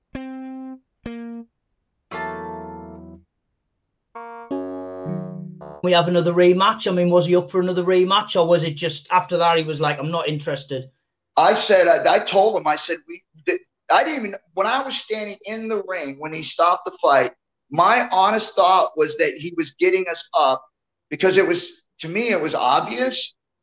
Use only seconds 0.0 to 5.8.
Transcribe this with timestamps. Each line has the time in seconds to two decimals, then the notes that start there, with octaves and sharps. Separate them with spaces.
0.15 C4
1.06 A#3
2.11 E2 F#3 A3 A#3 E4 A5
4.15 A#3 C#6
4.51 F#2 C#4 F#4 G#5
5.06 D#3 F#3
5.61 D2